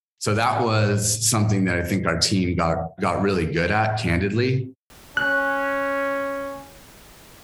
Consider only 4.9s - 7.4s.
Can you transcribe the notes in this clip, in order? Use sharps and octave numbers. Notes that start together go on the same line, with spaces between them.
C#4 F#6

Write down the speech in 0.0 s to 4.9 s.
So that was something that I think our team got got really good at, candidly,